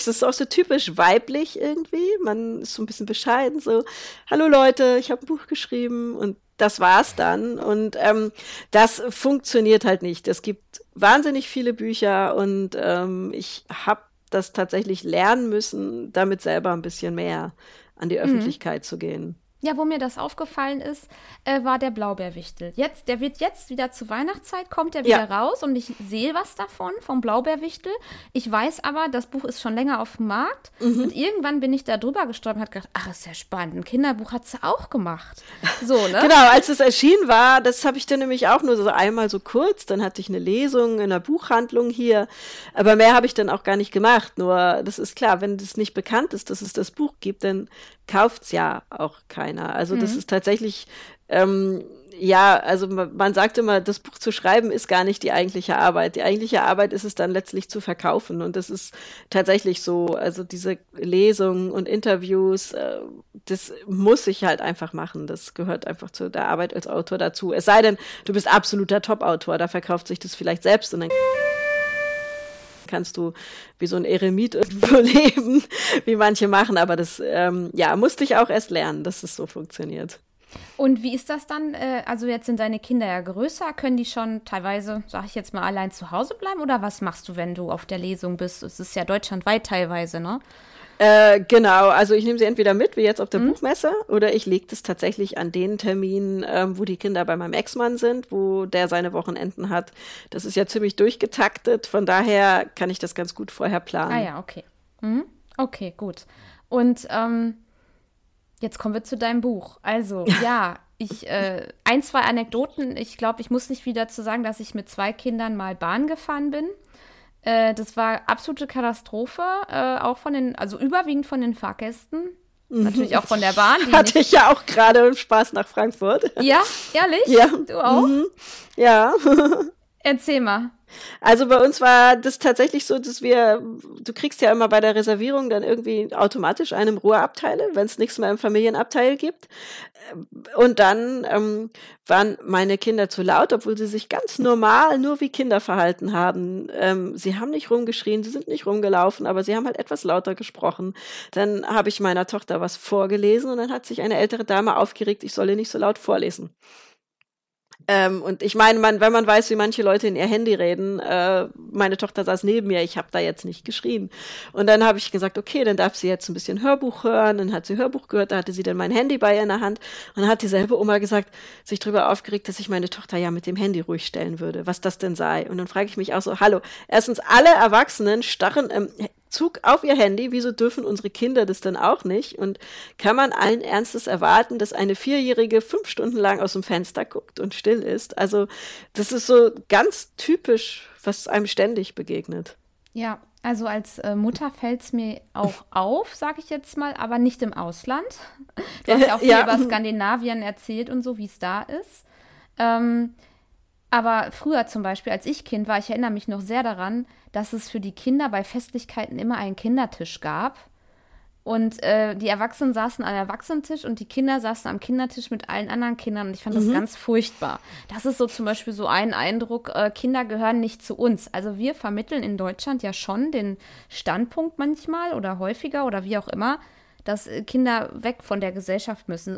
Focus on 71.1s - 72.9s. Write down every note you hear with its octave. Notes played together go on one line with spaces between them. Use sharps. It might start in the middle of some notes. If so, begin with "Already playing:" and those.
Already playing: C5
D5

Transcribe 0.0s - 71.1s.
Das ist auch so typisch weiblich irgendwie. Man ist so ein bisschen bescheiden. So, hallo Leute, ich habe ein Buch geschrieben und das war's dann. Und ähm, das funktioniert halt nicht. Es gibt wahnsinnig viele Bücher und ähm, ich habe das tatsächlich lernen müssen, damit selber ein bisschen mehr an die mhm. Öffentlichkeit mhm. zu gehen. Ja, wo mir das aufgefallen ist, äh, war der Blaubeerwichtel. Jetzt, der wird jetzt wieder zur Weihnachtszeit, kommt er wieder ja. raus und ich sehe was davon, vom Blaubeerwichtel. Ich weiß aber, das Buch ist schon länger auf dem Markt mhm. und irgendwann bin ich da drüber gestolpert und habe gedacht, ach, ist ja spannend, ein Kinderbuch hat sie auch gemacht. So, ne? genau, als es erschienen war, das habe ich dann nämlich auch nur so einmal so kurz, dann hatte ich eine Lesung in einer Buchhandlung hier, aber mehr habe ich dann auch gar nicht gemacht. Nur, das ist klar, wenn das nicht bekannt ist, dass es das Buch gibt, dann kauft's ja auch keiner. Also mhm. das ist tatsächlich ähm, ja, also man sagt immer, das Buch zu schreiben ist gar nicht die eigentliche Arbeit. Die eigentliche Arbeit ist es dann letztlich zu verkaufen. Und das ist tatsächlich so. Also diese Lesungen und Interviews, äh, das muss ich halt einfach machen. Das gehört einfach zu der Arbeit als Autor dazu. Es sei denn, du bist absoluter Top-Autor, da verkauft sich das vielleicht selbst und dann